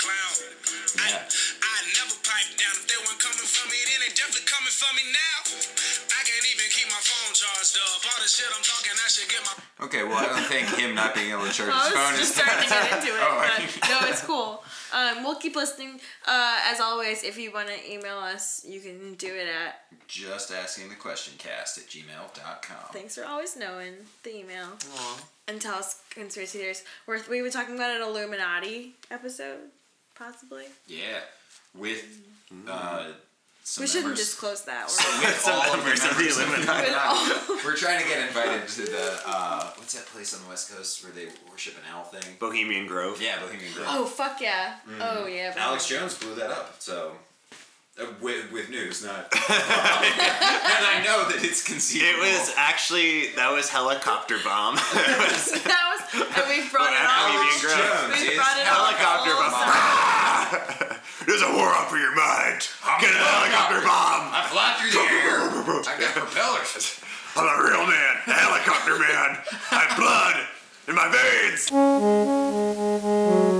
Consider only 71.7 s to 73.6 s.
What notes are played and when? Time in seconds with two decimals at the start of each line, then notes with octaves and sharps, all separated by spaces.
71.72 C#4
71.97 G#3
72.24 C#4
72.48 G#3
72.75 G#3
73.00 G#3
73.26 F#3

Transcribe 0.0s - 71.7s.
clown. Yeah. I never pipe down. If they weren't coming for me, then they definitely coming for me now. I can't even keep my phone charged up. All the shit I'm talking, I should get my. Okay, well, I don't think him not being able to charge his phone was is. just starting to get into it, Oh, but no, it's cool. Um, we'll keep listening. Uh, as always, if you want to email us, you can do it at Just asking the question cast at gmail.com. thanks for always knowing the email Aww. and tell us conspiracy theories. We're, we were talking about an Illuminati episode, possibly. Yeah, with uh, some we shouldn't members. disclose that. We're, with all the members of the members of the Illuminati. Illuminati. We're trying to get invited to the uh, what's that place on the west coast where they worship an owl thing? Bohemian Grove. Yeah, Bohemian Grove. oh fuck yeah! Oh yeah. but- Alex Jones blew that up. So. Uh, with, with news, not. and I know that it's conceived. It was actually that was Helicopter Mom. was that was, and we've brought it Well, all. Bohemian Jones We've brought it all. helicopter all bomb. There's a war up for your mind. Get a Helicopter Mom. I fly through the air. I got propellers I'm a real man, a helicopter man. I have blood in my veins.